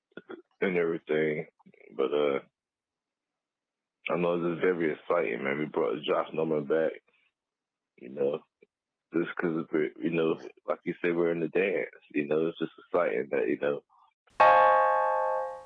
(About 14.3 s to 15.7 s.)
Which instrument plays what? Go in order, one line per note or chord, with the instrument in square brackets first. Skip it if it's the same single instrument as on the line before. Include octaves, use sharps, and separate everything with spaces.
[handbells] C5 D#5 F5 G#5 A5 C#6